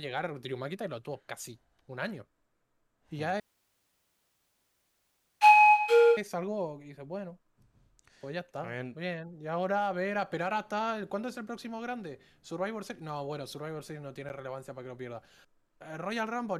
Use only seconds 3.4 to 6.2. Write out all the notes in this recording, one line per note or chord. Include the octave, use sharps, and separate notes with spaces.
G#5
A#4